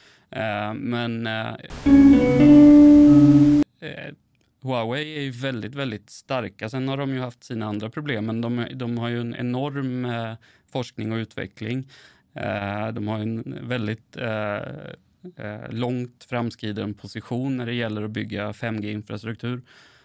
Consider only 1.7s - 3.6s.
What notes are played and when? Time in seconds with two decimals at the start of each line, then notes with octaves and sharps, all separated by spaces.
1.86 D2 C#4
2.13 B3
2.26 C#3
2.40 D4
2.67 D2
3.07 C#3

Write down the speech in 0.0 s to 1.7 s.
Eh, men eh,